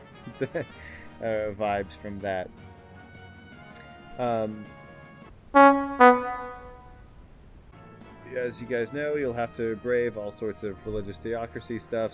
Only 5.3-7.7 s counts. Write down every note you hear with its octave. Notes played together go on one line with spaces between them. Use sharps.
C#4
B3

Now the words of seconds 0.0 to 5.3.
uh, vibes from that. Um,